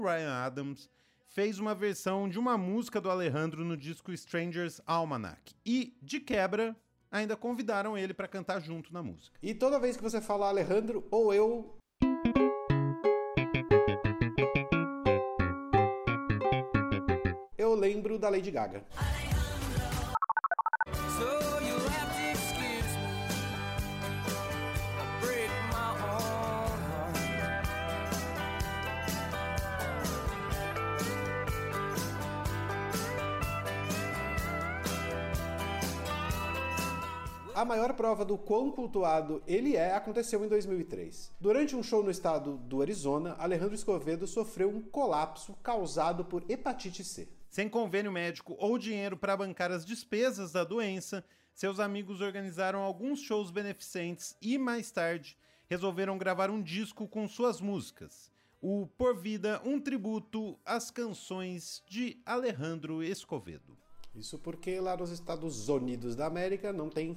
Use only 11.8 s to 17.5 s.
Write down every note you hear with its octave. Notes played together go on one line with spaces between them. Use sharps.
C4 E4
A#3
C4 G#4 C#5
C#3 E4
G#4 C#5
C3 E4
C3
G#2 G#4 C#5
G2
G#2 E4
A#2
C3 G#4 C#5
C#3
E3 C#4
G2 G4 C5
F2 C#4
G#2 G4 C5
A#2 C#4
G#2
G4 C5
C3
G#2 C#4
G2
F2 G4 C5
F2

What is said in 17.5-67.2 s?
eu lembro da Lady Gaga. So A maior prova do quão cultuado ele é aconteceu em 2003. Durante um show no estado do Arizona, Alejandro Escovedo sofreu um colapso causado por hepatite C. Sem convênio médico ou dinheiro para bancar as despesas da doença, seus amigos organizaram alguns shows beneficentes e, mais tarde, resolveram gravar um disco com suas músicas. O Por Vida, um tributo às canções de Alejandro Escovedo. Isso porque lá nos Estados Unidos da América não tem